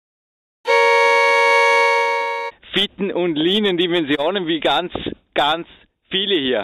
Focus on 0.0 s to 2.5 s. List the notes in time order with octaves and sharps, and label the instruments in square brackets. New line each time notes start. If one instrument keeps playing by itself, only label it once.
[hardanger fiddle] A#4 C#5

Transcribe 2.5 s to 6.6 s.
fitten und leanen Dimensionen wie ganz, ganz viele hier.